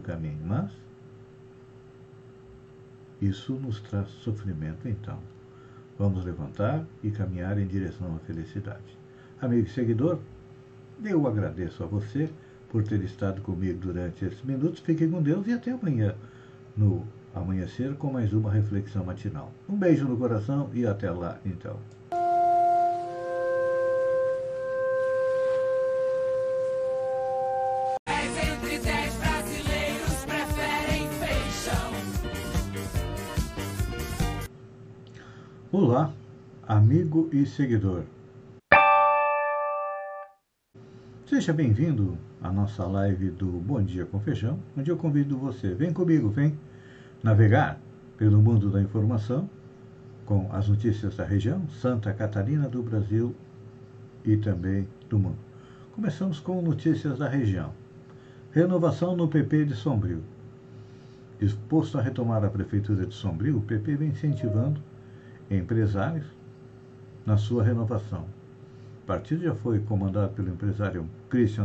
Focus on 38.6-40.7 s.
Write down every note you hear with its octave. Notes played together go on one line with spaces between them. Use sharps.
D5 G5 A5 D6